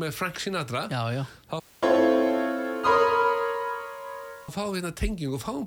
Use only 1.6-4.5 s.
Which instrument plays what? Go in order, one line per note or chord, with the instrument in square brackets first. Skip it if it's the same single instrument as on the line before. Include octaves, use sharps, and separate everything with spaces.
[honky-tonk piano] C4 E4 F4 A4 C#5
A#4 C#5 B5 C6 D#6 F6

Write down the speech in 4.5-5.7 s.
fáum við hérna tengingu og fáum